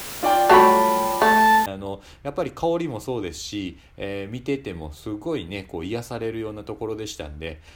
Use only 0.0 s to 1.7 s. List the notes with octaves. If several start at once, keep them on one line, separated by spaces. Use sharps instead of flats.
F4 D5 G5
F#3 G3 A3 A5 B5
A3 A5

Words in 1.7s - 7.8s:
あの、やっぱり香りもそうですし、えー見ててもすごいね、こう癒されるようなところでしたんで、